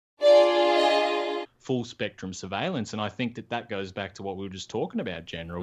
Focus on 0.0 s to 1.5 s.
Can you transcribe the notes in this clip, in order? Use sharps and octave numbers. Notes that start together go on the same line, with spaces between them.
D4 F4 G#4 D5
D#5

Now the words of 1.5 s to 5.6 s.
full spectrum surveillance. And I think that that goes back to what we were just talking about, General,